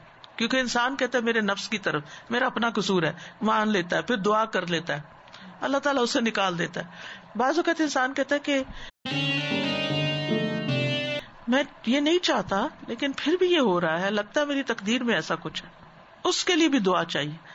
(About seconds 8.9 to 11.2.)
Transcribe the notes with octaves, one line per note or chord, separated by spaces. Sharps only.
C4
D3 C#4
D4
G3 A#3 C#4
D#4
D3
F3 A3
C3 D4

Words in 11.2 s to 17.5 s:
میں یہ نہیں چاہتا، لیکن پھر بھی یہ ہو رہا ہے، لگتا ہے میری تقدیر میں ایسا کچھ ہے۔ اس کے لیے بھی دعا چاہیے،